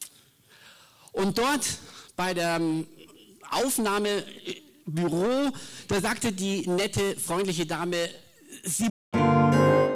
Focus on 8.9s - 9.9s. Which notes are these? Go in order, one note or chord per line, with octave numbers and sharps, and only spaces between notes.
G2 A#2 D3 F4
G#1 D#4 G#4 C5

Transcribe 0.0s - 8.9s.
Und dort bei der Aufnahmebüro, da sagte die nette, freundliche Dame, Sie